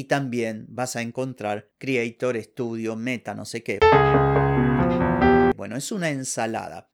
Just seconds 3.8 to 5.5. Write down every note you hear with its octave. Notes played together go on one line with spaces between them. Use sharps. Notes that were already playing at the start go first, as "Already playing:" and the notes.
A4
C#2 G#4
C#2
C#2
B2
F3
E2
E2 G4